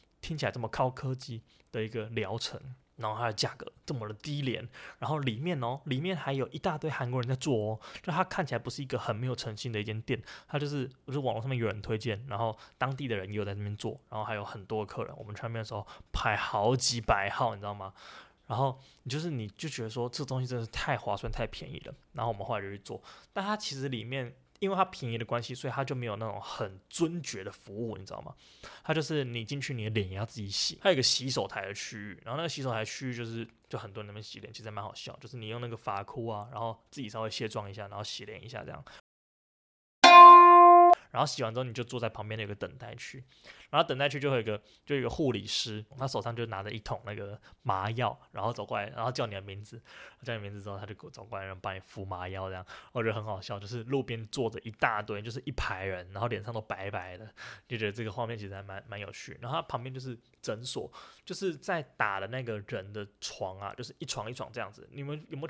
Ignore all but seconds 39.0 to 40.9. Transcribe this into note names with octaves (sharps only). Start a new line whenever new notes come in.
F4